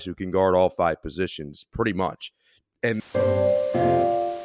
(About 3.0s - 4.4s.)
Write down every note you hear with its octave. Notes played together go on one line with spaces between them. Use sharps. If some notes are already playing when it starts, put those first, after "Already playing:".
G2 G3 C4 C5
F2 C3 G3 C4 F4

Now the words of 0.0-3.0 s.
who can guard all five positions, pretty much. And